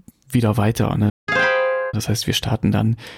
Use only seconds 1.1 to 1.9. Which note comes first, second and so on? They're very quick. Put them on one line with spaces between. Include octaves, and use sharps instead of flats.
G#4 F5 C5 G5 B5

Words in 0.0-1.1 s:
wieder weiter. Ne?